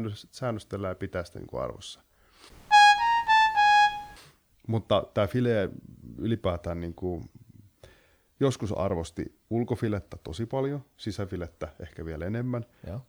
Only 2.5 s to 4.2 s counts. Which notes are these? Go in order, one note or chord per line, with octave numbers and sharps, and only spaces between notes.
G#5
A#5
A5
G#5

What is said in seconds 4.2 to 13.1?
Mutta tämä file ylipäätään niin kuin, joskus arvosti ulkofilettä tosi paljon, sisäfilettä ehkä vielä enemmän. Joo.